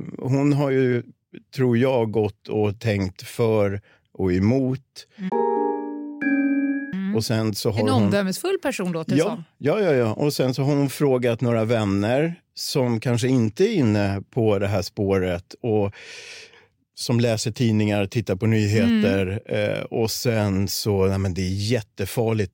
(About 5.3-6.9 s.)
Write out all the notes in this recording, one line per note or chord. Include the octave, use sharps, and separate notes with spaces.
A#3 G4 G#4 A#4 G#5 A#5
D4
A#3 C#4 D4 G6 G#6 D7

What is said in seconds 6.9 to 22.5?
Och sen så har Mm. En hon... omdömesfull person låter det Ja, som. ja, ja, ja. Och sen så har hon frågat några vänner som kanske inte är inne på det här spåret och som läser tidningar, tittar på nyheter eh, och sen så, nej men det är jättefarligt